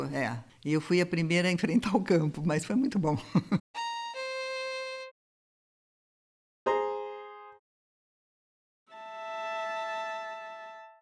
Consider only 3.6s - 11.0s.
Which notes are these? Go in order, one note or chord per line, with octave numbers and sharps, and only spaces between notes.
A#5
C5
G#4 C5 A#5
E5 A5